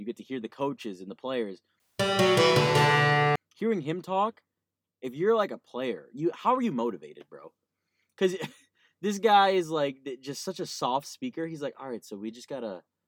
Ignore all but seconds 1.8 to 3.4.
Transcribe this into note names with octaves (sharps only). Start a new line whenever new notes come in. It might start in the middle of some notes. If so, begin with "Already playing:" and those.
G3
F#3
E3
D3
D3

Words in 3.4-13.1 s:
Hearing him talk, if you're like a player, you, how are you motivated, bro? Because this guy is like just such a soft speaker. He's like, all right, so we just gotta,